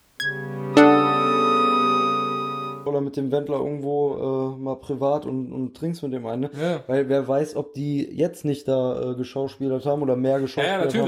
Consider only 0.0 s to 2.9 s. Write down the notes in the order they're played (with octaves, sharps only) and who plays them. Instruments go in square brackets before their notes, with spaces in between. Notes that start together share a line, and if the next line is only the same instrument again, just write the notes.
[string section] C#3 G3 B3 [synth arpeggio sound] G#6
[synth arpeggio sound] D4 F#5 [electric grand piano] A4 [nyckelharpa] D#6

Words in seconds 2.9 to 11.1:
oder mit dem Wendler irgendwo äh, mal privat und, und trinkst mit dem einen. Ne? Ja. Weil wer weiß, ob die jetzt nicht da äh, geschauspielert haben oder mehr Ja, geschauspielert ja, haben.